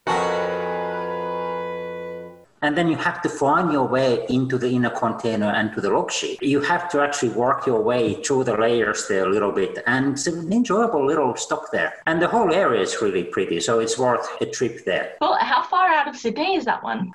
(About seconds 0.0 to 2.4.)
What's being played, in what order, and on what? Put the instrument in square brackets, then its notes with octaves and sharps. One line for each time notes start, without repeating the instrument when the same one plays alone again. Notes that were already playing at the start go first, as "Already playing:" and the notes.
[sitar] F2 F#4 [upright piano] A#4 G#5 A5 [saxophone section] B4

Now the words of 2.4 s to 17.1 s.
and then you have to find your way into the inner container and to the log sheet. You have to actually work your way through the layers there a little bit, and it's an enjoyable little stop there. And the whole area is really pretty, so it's worth a trip there. Well, how far out of Sydney is that one?